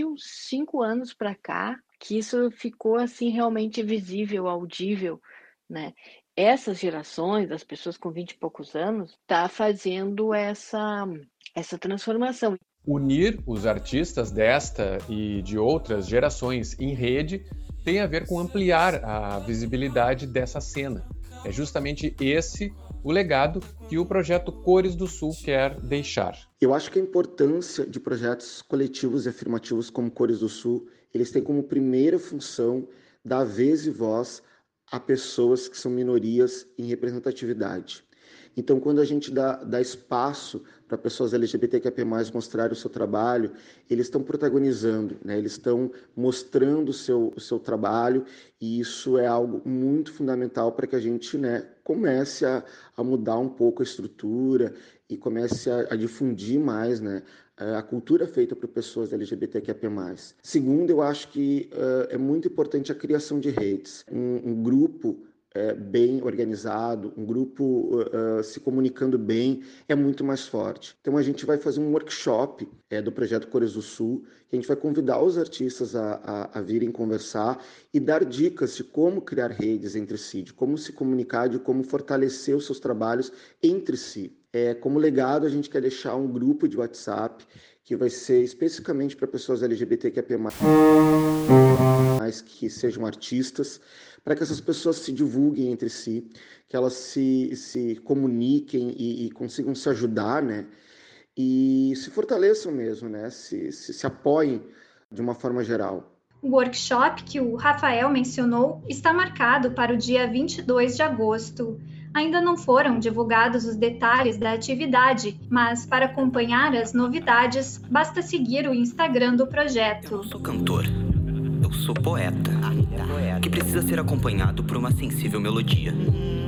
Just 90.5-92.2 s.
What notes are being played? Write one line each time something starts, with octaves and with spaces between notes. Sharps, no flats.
D#3
C3
C3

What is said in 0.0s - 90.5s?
uns cinco anos para cá, que isso ficou assim realmente visível, audível, né? Essas gerações, as pessoas com 20 e poucos anos, tá fazendo essa essa transformação. Unir os artistas desta e de outras gerações em rede tem a ver com ampliar a visibilidade dessa cena. É justamente esse o legado que o projeto Cores do Sul quer deixar. Eu acho que a importância de projetos coletivos e afirmativos como Cores do Sul, eles têm como primeira função dar vez e voz a pessoas que são minorias em representatividade. Então, quando a gente dá, dá espaço para pessoas LGBTQIA+, mostrarem o seu trabalho, eles estão protagonizando, né? eles estão mostrando o seu, o seu trabalho, e isso é algo muito fundamental para que a gente né, comece a, a mudar um pouco a estrutura e comece a, a difundir mais né, a cultura feita por pessoas LGBTQIA+. Segundo, eu acho que uh, é muito importante a criação de redes. Um, um grupo é, bem organizado, um grupo uh, se comunicando bem, é muito mais forte. Então a gente vai fazer um workshop é, do projeto Cores do Sul, que a gente vai convidar os artistas a, a, a, virem conversar e dar dicas de como criar redes entre si, de como se comunicar, de como fortalecer os seus trabalhos entre si. É, como legado, a gente quer deixar um grupo de WhatsApp que vai ser especificamente para pessoas LGBTQIA+,